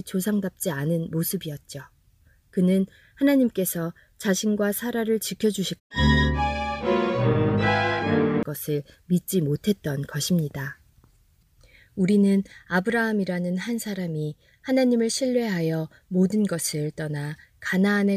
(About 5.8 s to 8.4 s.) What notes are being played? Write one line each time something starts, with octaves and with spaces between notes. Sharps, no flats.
D2 C3 B5 G#6 A#6
D5 G#5
F#3 G#3 A#3 F4 B4 C#5
G#1 B2 D#3 G3
F4 B4 E5 G5 G#5
G2 A#2 D3 D#3 A#3